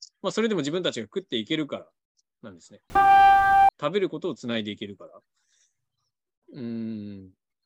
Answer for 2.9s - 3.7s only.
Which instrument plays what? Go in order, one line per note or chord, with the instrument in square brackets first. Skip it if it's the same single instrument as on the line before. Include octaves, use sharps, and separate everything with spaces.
[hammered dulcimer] G4